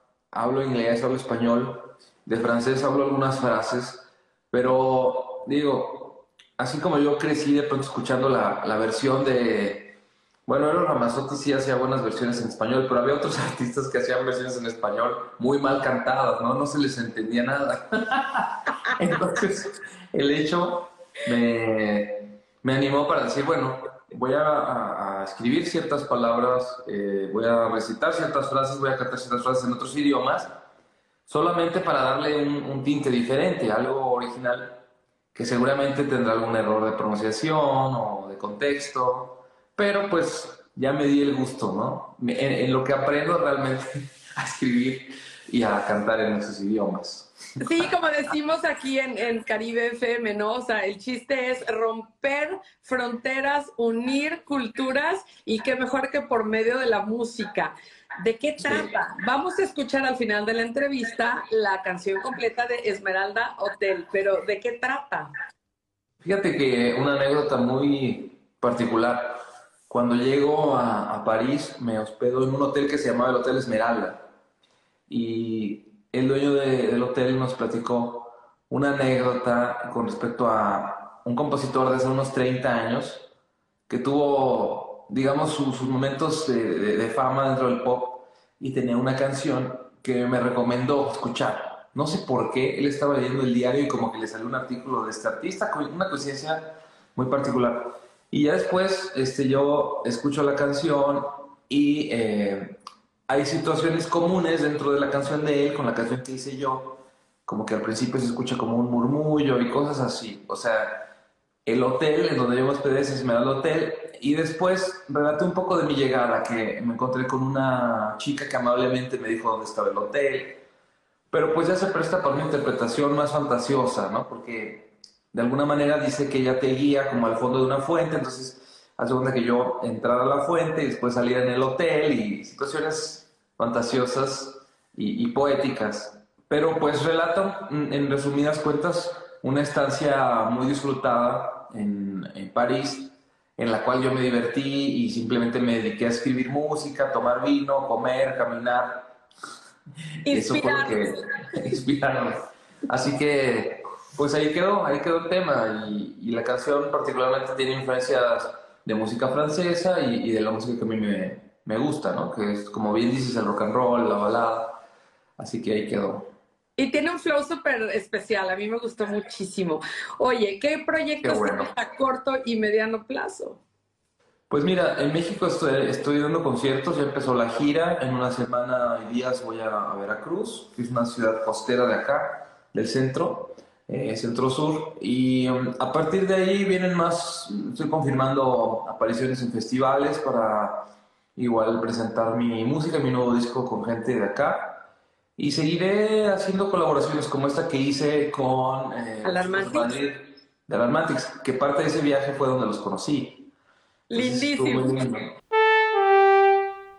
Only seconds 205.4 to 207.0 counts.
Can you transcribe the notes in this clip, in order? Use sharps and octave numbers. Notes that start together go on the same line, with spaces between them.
A4
G4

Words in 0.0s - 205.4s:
Hablo inglés, hablo español, de francés hablo algunas frases, pero digo, así como yo crecí de pronto escuchando la, la versión de, bueno, Eros Ramazzotti sí hacía buenas versiones en español, pero había otros artistas que hacían versiones en español muy mal cantadas, ¿no? No se les entendía nada. Entonces, el hecho me, me animó para decir, bueno, voy a, escribir ciertas palabras, eh, voy a recitar ciertas frases, voy a cantar ciertas frases en otros idiomas, solamente para darle un tinte diferente, algo original, que seguramente tendrá algún error de pronunciación o de contexto, pero pues ya me di el gusto, ¿no? En lo que aprendo realmente a escribir y a cantar en esos idiomas. Sí, como decimos aquí en, en Caribe FM, ¿no? O sea, el chiste es romper fronteras, unir culturas y qué mejor que por medio de la música. ¿De qué trata? Vamos a escuchar al final de la entrevista la canción completa de Esmeralda Hotel, pero ¿de qué trata? Fíjate que una anécdota muy particular. Cuando llego a, a París, me hospedo en un hotel que se llamaba el Hotel Esmeralda. Y el dueño de- del hotel nos platicó una anécdota con respecto a un compositor de hace unos 30 años que tuvo, digamos, su- sus momentos de, fama dentro del pop y tenía una canción que me recomendó escuchar. No sé por qué, él estaba leyendo el diario y como que le salió un artículo de este artista, con una coincidencia muy particular. Y ya después este, yo escucho la canción y eh, hay situaciones comunes dentro de la canción de él con la canción que hice yo, como que al principio se escucha como un murmullo y cosas así. O sea, el hotel en donde yo me hospedé se me da el hotel y después relaté un poco de mi llegada, que me encontré con una chica que amablemente me dijo dónde estaba el hotel, pero pues ya se presta para una interpretación más fantasiosa, ¿no? Porque de alguna manera dice que ella te guía como al fondo de una fuente, entonces hace cuenta que yo entrara a la fuente y después salía en el hotel y situaciones fantasiosas y, y poéticas. Pero pues relato, mm, en resumidas cuentas, una estancia muy disfrutada en, en París, en la cual yo me divertí y simplemente me dediqué a escribir música, tomar vino, comer, caminar. Eso fue lo que inspiraron. Así que, pues ahí quedó, ahí quedó el tema. Y, y la canción particularmente tiene influencias de música francesa y, y de la música que a mí me, me gusta, ¿no? Que es, como bien dices, el rock and roll, la balada. Así que ahí quedó. Y tiene un flow súper especial, a mí me gustó muchísimo. Oye, ¿qué proyectos bueno. a corto y mediano plazo? Pues mira, en México estoy, estoy dando conciertos, ya empezó la gira, en una semana y días voy a, a Veracruz, que es una ciudad costera de acá, del centro, eh, centro-sur, y um, a partir de ahí vienen más, estoy confirmando apariciones en festivales para igual presentar mi música, mi nuevo disco con gente de acá, y seguiré haciendo colaboraciones como esta que hice con eh. Madrid de Alarmantics, que parte de ese viaje fue donde los conocí. Lindísimo.